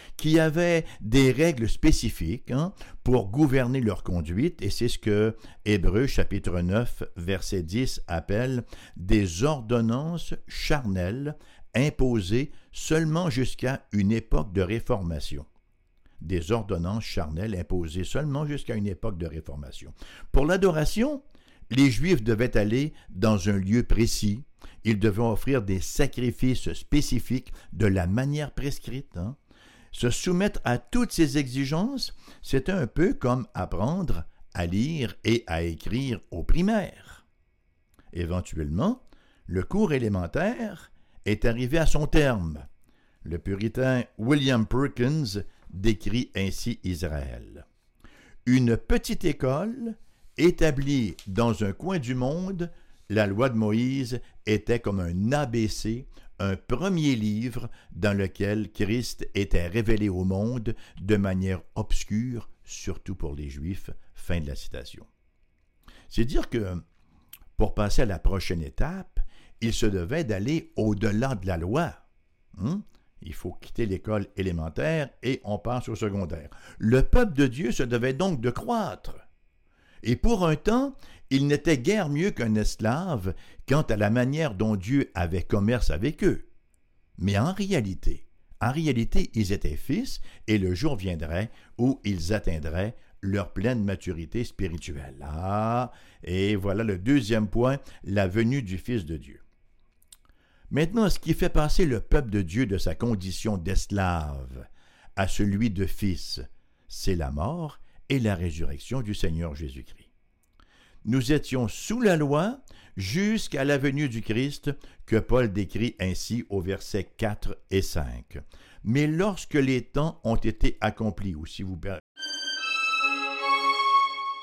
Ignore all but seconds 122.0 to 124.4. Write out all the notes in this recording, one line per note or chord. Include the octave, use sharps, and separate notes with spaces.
G6
E6
C#4 G#4
C#6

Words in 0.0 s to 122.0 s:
qui avait des règles spécifiques hein, pour gouverner leur conduite, et c'est ce que Hébreu chapitre 9 verset 10 appelle des ordonnances charnelles imposées seulement jusqu'à une époque de réformation des ordonnances charnelles imposées seulement jusqu'à une époque de réformation. Pour l'adoration, les Juifs devaient aller dans un lieu précis, ils devaient offrir des sacrifices spécifiques de la manière prescrite. Hein. Se soumettre à toutes ces exigences, c'était un peu comme apprendre à lire et à écrire au primaire. Éventuellement, le cours élémentaire est arrivé à son terme. Le puritain William Perkins décrit ainsi Israël. Une petite école établie dans un coin du monde, la loi de Moïse était comme un ABC, un premier livre dans lequel Christ était révélé au monde de manière obscure, surtout pour les Juifs. Fin de la citation. C'est dire que, pour passer à la prochaine étape, il se devait d'aller au-delà de la loi. Hein? Il faut quitter l'école élémentaire et on passe au secondaire. Le peuple de Dieu se devait donc de croître. Et pour un temps, il n'était guère mieux qu'un esclave quant à la manière dont Dieu avait commerce avec eux. Mais en réalité, en réalité, ils étaient fils et le jour viendrait où ils atteindraient leur pleine maturité spirituelle. Ah, et voilà le deuxième point, la venue du Fils de Dieu. Maintenant, ce qui fait passer le peuple de Dieu de sa condition d'esclave à celui de fils, c'est la mort et la résurrection du Seigneur Jésus-Christ. Nous étions sous la loi jusqu'à la venue du Christ que Paul décrit ainsi au verset 4 et 5. Mais lorsque les temps ont été accomplis, ou si vous